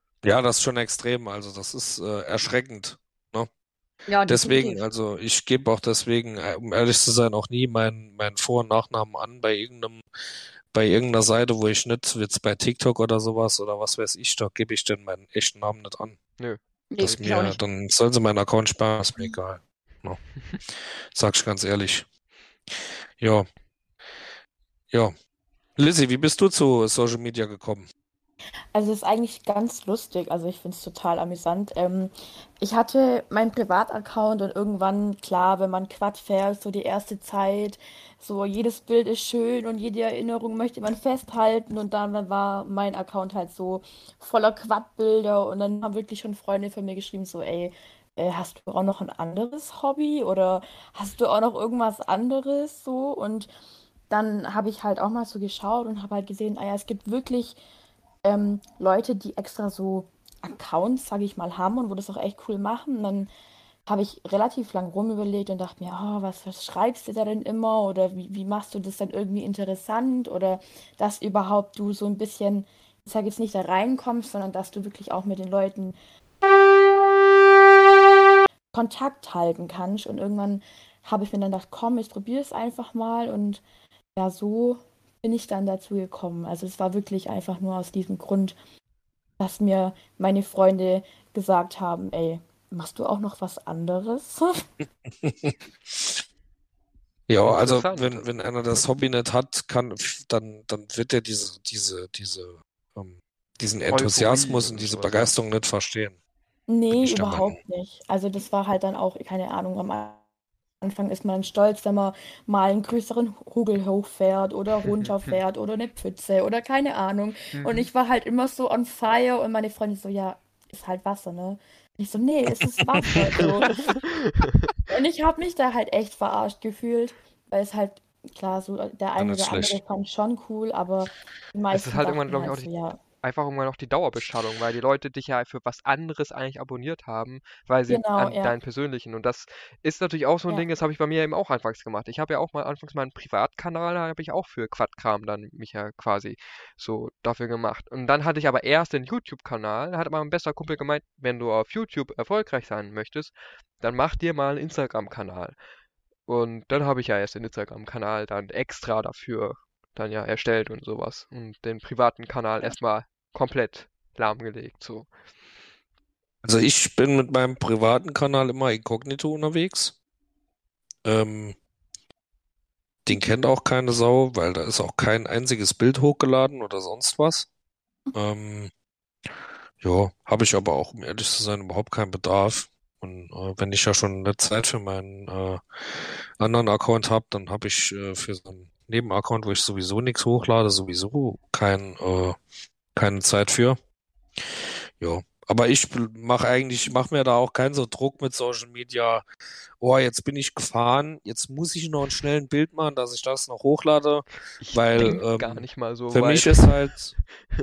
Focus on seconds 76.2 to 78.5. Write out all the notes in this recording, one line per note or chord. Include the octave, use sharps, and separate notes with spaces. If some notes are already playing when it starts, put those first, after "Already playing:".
G4
G4